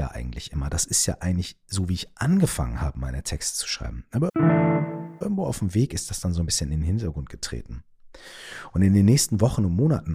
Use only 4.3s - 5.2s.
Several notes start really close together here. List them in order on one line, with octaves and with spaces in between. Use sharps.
E4 D3 E3 A3 D4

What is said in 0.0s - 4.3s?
ja eigentlich immer. Das ist ja eigentlich so, wie ich angefangen habe, meine Texte zu schreiben. Aber